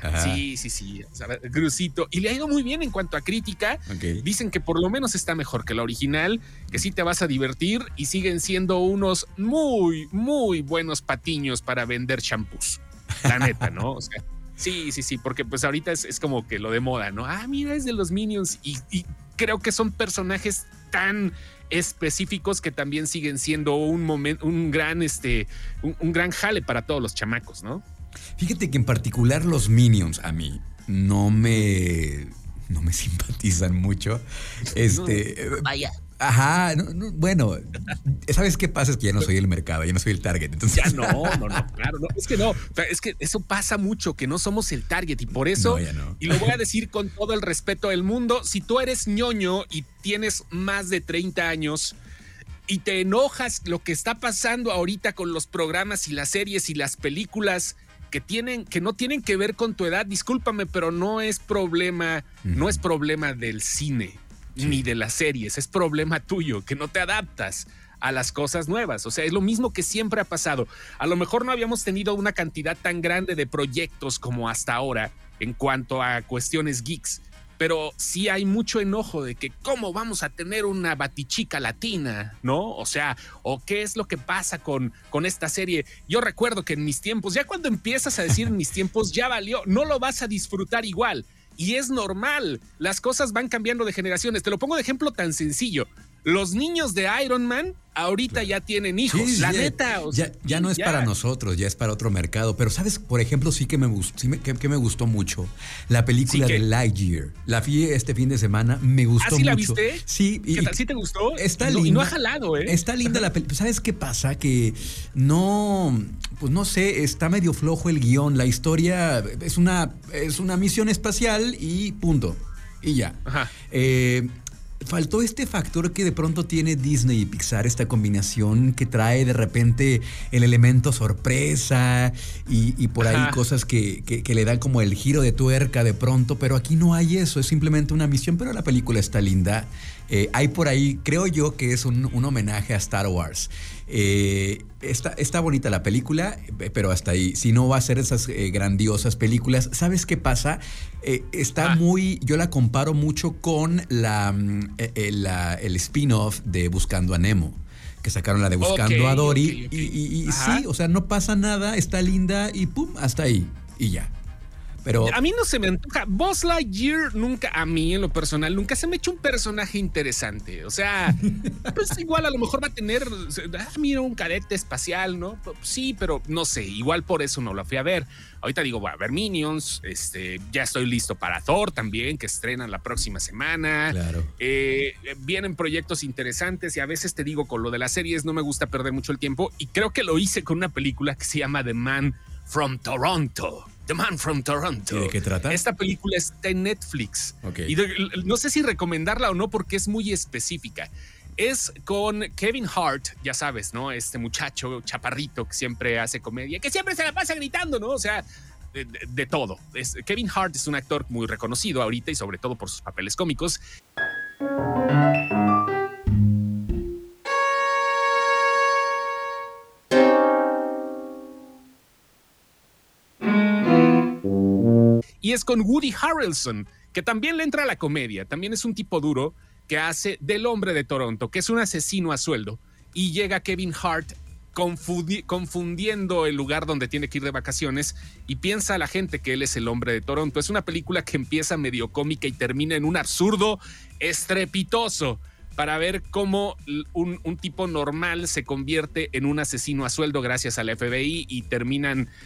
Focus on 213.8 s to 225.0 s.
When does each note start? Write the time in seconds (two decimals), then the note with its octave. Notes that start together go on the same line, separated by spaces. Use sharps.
213.97 G#6
214.40 C#4
214.58 E1
214.76 C4
214.89 D3
215.02 E5
215.14 E7
215.31 G#2
215.48 D6
215.68 G4
216.07 G#2
216.69 F4
217.25 A#4 C#5
219.91 C4 C#4 D#4 G4
223.21 G#3 A3
223.62 E3 B3 F4
224.24 G2
224.59 A#2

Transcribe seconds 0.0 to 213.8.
Sí, sí, sí. Grusito. Y le ha ido muy bien en cuanto a crítica. Dicen que por lo menos está mejor que la original, que sí te vas a divertir y siguen siendo unos muy, muy buenos patiños para vender champús. La neta, ¿no? O sea, Sí, sí, sí, porque pues ahorita es, como que lo de moda, ¿no? Ah, mira, es de los Minions y, creo que son personajes tan específicos que también siguen siendo un momento, un gran, este, un, gran jale para todos los chamacos, ¿no? Fíjate que en particular los Minions a mí no me no me simpatizan mucho. Este, vaya. Ajá, bueno, ¿sabes qué pasa? Es que ya no soy el mercado, ya no soy el target. Entonces... Ya no, no, no, claro, no, es que no, es que eso pasa mucho, que no somos el target y por eso, y lo voy a decir con todo el respeto del mundo, si tú eres ñoño y tienes más de 30 años y te enojas lo que está pasando ahorita con los programas y las series y las películas que tienen, que no tienen que ver con tu edad, discúlpame, pero no es problema, no es problema del cine ni de las series, es problema tuyo, que no te adaptas a las cosas nuevas. O sea, es lo mismo que siempre ha pasado. A lo mejor no habíamos tenido una cantidad tan grande de proyectos como hasta ahora en cuanto a cuestiones geeks, pero sí hay mucho enojo de que cómo vamos a tener una batichica latina, ¿no? O sea, o qué es lo que pasa con, con esta serie. Yo recuerdo que en mis tiempos, ya cuando empiezas a decir en mis tiempos, ya valió, no lo vas a disfrutar igual. Y es normal, las cosas van cambiando de generaciones. Te lo pongo de ejemplo tan sencillo. Los niños de Iron Man ahorita ya tienen hijos. la neta. ya, no es para nosotros, ya es para otro mercado. Pero, ¿sabes? Por ejemplo, sí que me, sí que, me gustó mucho la película de Lightyear. La vi este fin de semana, me gustó ¿Ah, sí mucho. la viste? Sí. ¿Qué tal? ¿Sí te gustó? Está linda. Y no ha jalado, ¿eh? Está linda la película. ¿Sabes qué pasa? Que no, pues no sé, está medio flojo el guion. La historia es una, es una misión espacial y punto. Y ya. Ajá. Eh, faltó este factor que de pronto tiene Disney y Pixar, esta combinación que trae de repente el elemento sorpresa y, por ahí cosas que, le dan como el giro de tuerca de pronto, pero aquí no hay eso, es simplemente una misión, pero la película está linda. Eh, hay por ahí, creo yo que es un, homenaje a Star Wars. Eh, está, bonita la película, pero hasta ahí. Si no va a ser esas eh, grandiosas películas, ¿sabes qué pasa? está ah. muy. Yo la comparo mucho con la, mm, el spin-off de Buscando a Nemo que sacaron la de Buscando a Dory. Y, sí, o sea, no pasa nada, está linda y pum, hasta ahí. Y ya. Pero... A mí no se me antoja. Buzz Lightyear nunca, a mí en lo personal, nunca se me ha hecho un personaje interesante. O sea, pues igual a lo mejor va a tener, ah, mira, un cadete espacial, ¿no? Sí, pero no sé, igual por eso no lo fui a ver. Ahorita digo, voy a ver Minions, este, ya estoy listo para Thor también, que estrenan la próxima semana. Claro. Eh, vienen proyectos interesantes y a veces te digo, con lo de las series no me gusta perder mucho el tiempo y creo que lo hice con una película que se llama The Man from Toronto. The Man from Toronto. de qué trata? Esta película está en Netflix. Y no sé si recomendarla o no porque es muy específica. Es con Kevin Hart, ya sabes, ¿no? Este muchacho chaparrito que siempre hace comedia, que siempre se la pasa gritando, ¿no? O sea, de, todo. Kevin Hart es un actor muy reconocido ahorita y sobre todo por sus papeles cómicos.